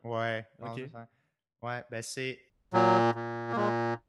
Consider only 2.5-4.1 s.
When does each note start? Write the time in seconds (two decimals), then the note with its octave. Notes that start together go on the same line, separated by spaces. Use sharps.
2.73 A#2 F#3
3.15 A#2
3.52 A#3
3.56 A#2 G#3